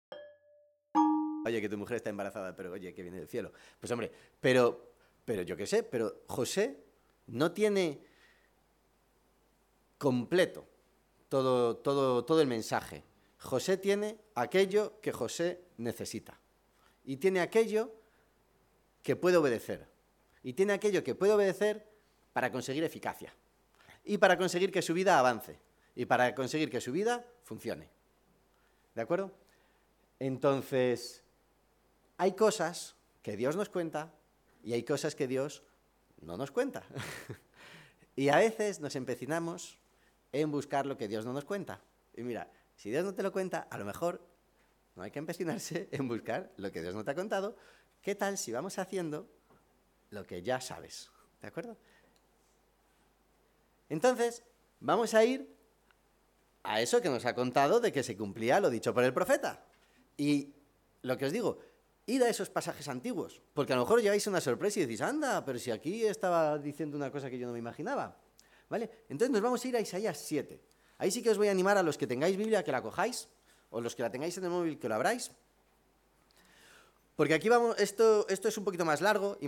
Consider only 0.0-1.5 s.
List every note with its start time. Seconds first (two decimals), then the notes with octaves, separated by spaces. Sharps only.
0.12 D5
0.95 D#4 A#5 D6